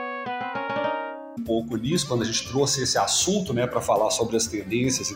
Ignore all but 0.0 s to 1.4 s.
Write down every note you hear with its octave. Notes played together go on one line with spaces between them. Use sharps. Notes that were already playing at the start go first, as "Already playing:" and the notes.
Already playing: B3 C#5
B3 B4
C4
C#4 A#4
C#4
D4
D#4